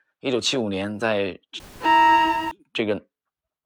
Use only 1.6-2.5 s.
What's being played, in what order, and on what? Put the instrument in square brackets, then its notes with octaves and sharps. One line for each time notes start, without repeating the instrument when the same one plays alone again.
[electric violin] E4 A#5